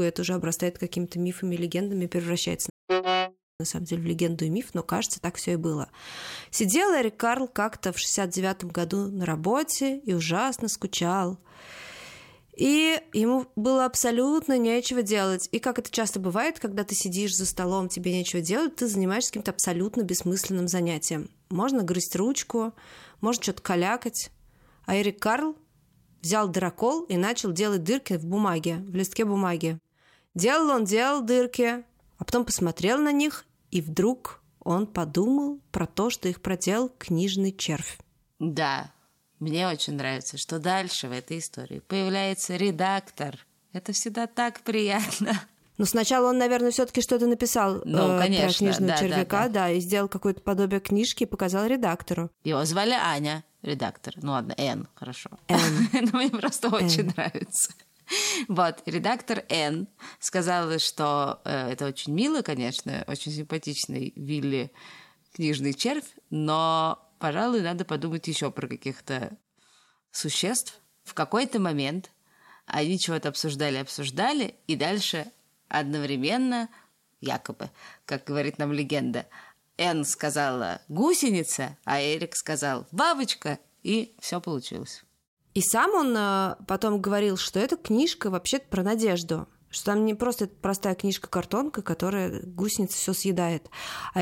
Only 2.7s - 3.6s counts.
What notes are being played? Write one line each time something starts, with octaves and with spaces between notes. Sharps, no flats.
F#3 F#4
F#3 F#4